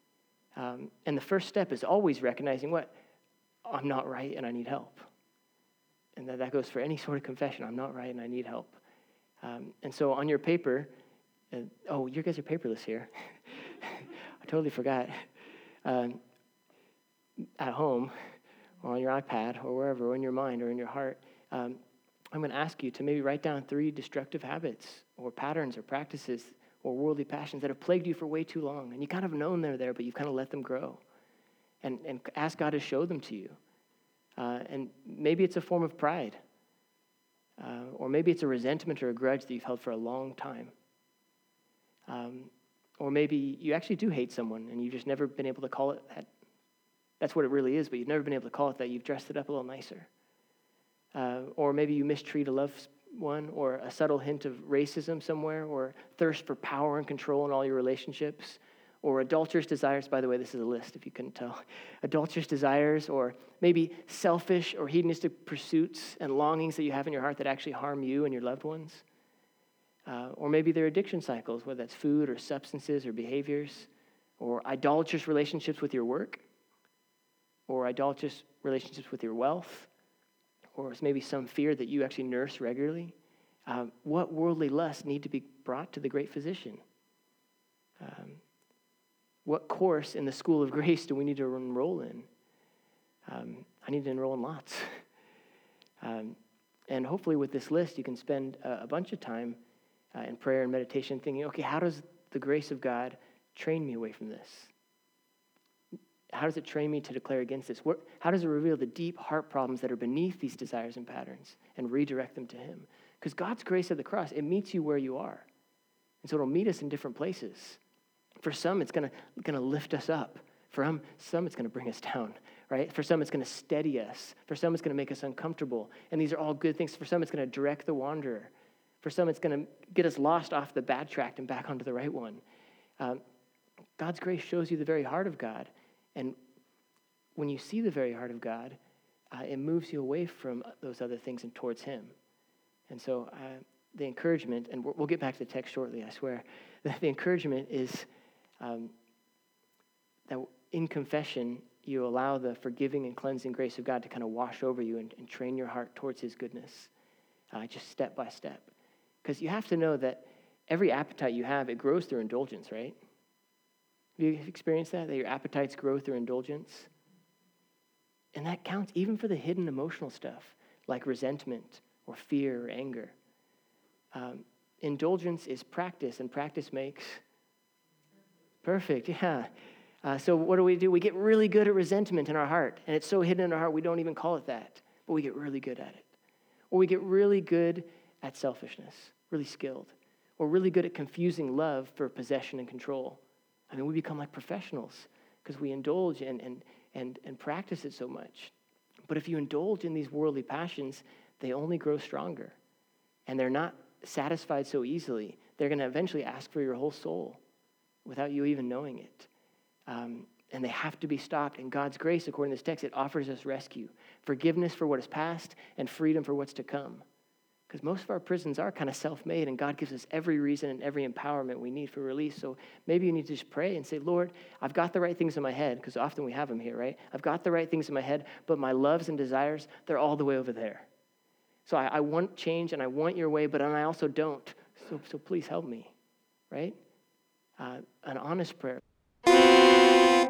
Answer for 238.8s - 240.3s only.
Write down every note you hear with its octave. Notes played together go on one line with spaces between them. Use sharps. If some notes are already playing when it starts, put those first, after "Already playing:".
B3 C4 F4 F#4